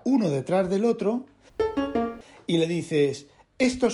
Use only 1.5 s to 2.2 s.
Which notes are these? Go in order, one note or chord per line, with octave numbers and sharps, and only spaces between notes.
A4
C#4
A#3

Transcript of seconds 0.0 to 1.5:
uno detrás del otro